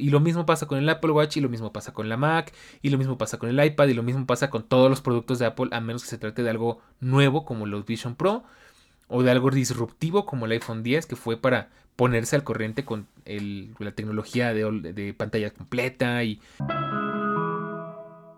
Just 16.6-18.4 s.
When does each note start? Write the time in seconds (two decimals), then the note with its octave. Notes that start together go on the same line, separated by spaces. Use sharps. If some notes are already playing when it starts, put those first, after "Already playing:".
Already playing: C#2
16.69 E4 E5
16.92 G#3
17.13 G#3
17.36 E3